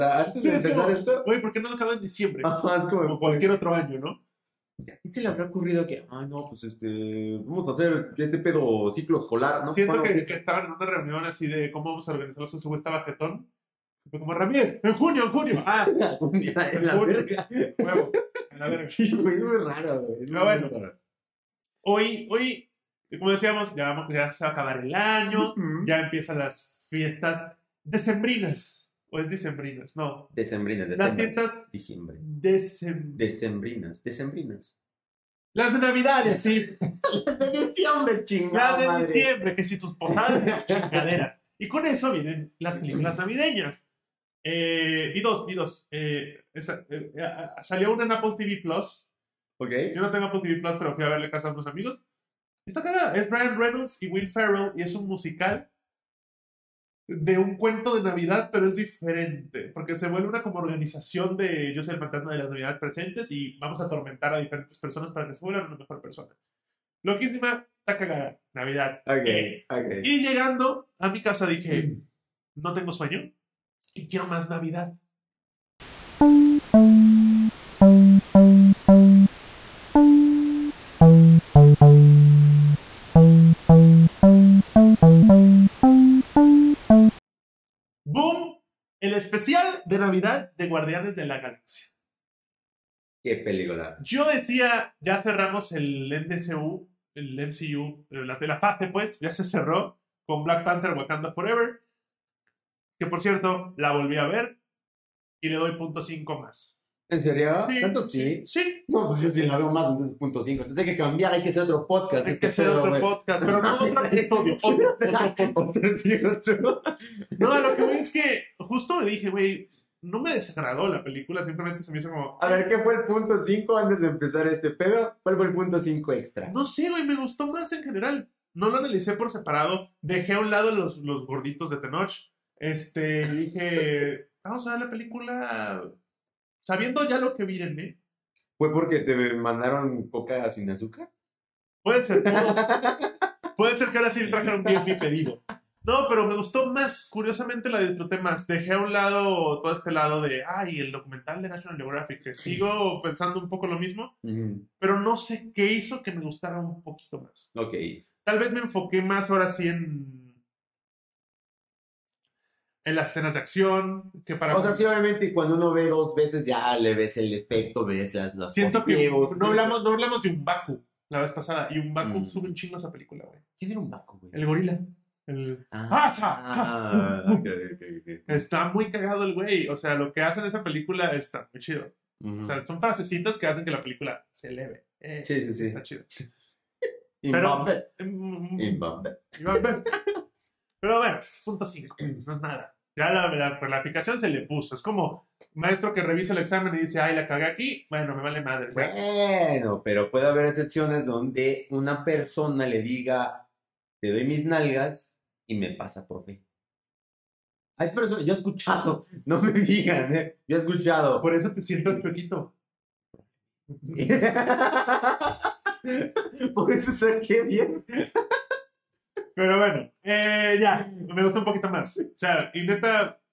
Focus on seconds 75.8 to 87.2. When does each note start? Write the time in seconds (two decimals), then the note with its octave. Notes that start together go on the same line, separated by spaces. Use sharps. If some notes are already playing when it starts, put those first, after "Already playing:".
76.21 D4
76.74 A3
77.81 G3
78.35 G3
78.88 G3
79.95 D4
81.01 E3
81.55 D3
81.81 D3
83.16 E3
83.69 E3
84.23 G3
84.76 A3
85.02 E3
85.23 A3
85.29 G3
85.83 C4
86.36 D4
86.90 A3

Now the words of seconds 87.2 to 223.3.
¡Boom! El especial de Navidad de Guardianes de la Galaxia. Qué película. Yo decía, ya cerramos el MCU, el MCU, eh, la, la fase pues, ya se cerró con Black Panther Wakanda Forever. Que por cierto, la volví a ver y le doy punto 5 más. ¿En serio? ¿Tanto sí? Sí, No, pues yo sí la veo más punto 5. Entonces hay que cambiar, hay que hacer otro podcast. hay este que hacer otro güey. podcast, pero no otro episodio, otro, otro. Otro, sí, otro. No, lo que voy es que justo me dije, güey, no me desagradó la película, simplemente se me hizo como. A ver, ¿qué fue el punto 5 antes de empezar este pedo? ¿Cuál fue el punto 5 extra? No sé, güey, me gustó más en general. No lo analicé por separado. Dejé a un lado los, los gorditos de Tenoch. Este, dije, vamos a ver la película sabiendo ya lo que viene. ¿Fue porque te mandaron coca sin azúcar? Puede ser todo. Puede ser que ahora sí trajeron bien mi pedido. No, pero me gustó más. Curiosamente la disfruté más. Dejé a un lado todo este lado de, ay, el documental de National Geographic, que sigo pensando un poco lo mismo. Pero no sé qué hizo que me gustara un poquito más. Ok. Tal vez me enfoqué más ahora sí en en las escenas de acción, que para O sea, sí, obviamente, cuando uno ve dos veces ya le ves el efecto, ves las, los siento que no hablamos, no hablamos de un Baku la vez pasada y un Baku Mm. sube un chingo esa película, güey. ¿Quién era un vaco, güey? El gorila. El- Ah, ¡Pasa! Ah, ok, ok, ok. Está muy cagado el güey, o sea, lo que hace en esa película está muy chido. Ujú. O sea, son frasecitas que hacen que la película se eleve. Eh, Sí, sí, sí. Está chido. Imbambe. Mm, Imbambe. Pero bueno, es punto 5, no es nada. Ya la, la calificación se le puso. Es como maestro que revisa el examen y dice, ay, la cagué aquí. Bueno, me vale madre. Bueno, pero puede haber excepciones donde una persona le diga, te doy mis nalgas y me pasa por fe. Hay personas, yo he escuchado, no me digan, ¿eh? yo he escuchado. Por eso te sientas pequito. Por eso saqué 10. Pero bueno, eh, ya, me gustó un poquito más. O sea, y neta,